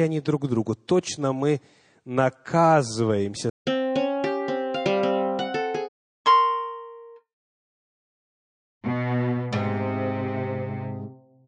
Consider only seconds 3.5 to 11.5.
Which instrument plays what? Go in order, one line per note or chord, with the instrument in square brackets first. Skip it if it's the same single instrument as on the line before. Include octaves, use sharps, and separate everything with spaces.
[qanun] C4
C#4
G4
C4
F5
G3
C4
F#5
A4
G#4
[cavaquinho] A#4 C6 C#6
[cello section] B2
[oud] G#2 [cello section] C3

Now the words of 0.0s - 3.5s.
они друг другу, точно мы наказываемся